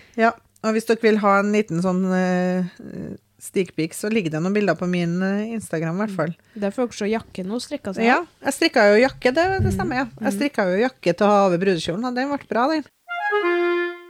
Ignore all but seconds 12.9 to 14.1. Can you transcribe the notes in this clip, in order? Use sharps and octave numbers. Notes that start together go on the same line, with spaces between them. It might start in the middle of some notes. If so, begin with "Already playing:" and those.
F5
G#5
G#4
F4